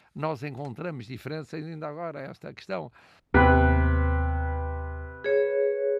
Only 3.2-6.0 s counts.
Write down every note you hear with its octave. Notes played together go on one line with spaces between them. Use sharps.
D#2 C3 B3 B4 B5 F#6
G#4 C#5